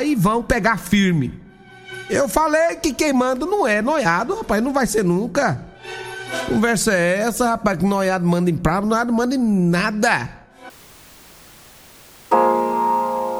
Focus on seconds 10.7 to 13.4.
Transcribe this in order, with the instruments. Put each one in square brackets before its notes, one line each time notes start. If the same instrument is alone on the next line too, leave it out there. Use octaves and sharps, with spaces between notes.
[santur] F3 G#3 A#3 A#4